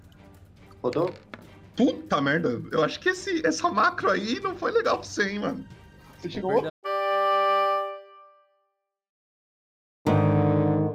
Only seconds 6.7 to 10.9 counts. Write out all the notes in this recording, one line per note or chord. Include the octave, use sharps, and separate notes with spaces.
G4 D5
G#2 D3 D#3